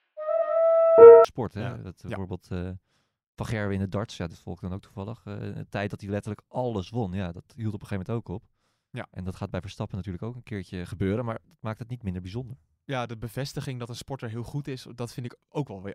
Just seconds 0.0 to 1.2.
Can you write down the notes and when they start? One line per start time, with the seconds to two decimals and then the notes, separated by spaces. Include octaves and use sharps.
0.17 D#5
0.28 E5
0.38 D#5
0.49 E5
0.98 A#4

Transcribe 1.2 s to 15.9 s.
sport. Hè? Ja. Dat, bijvoorbeeld eh, Van Gerwen in de darts, ja, dat volg ik dan ook toevallig. Eh, een tijd dat hij letterlijk alles won, ja, dat hield op een gegeven moment ook op. Ja. En dat gaat bij Verstappen natuurlijk ook een keertje gebeuren, maar dat maakt het niet minder bijzonder. ja, de bevestiging dat een sporter heel goed is, dat vind ik ook wel weer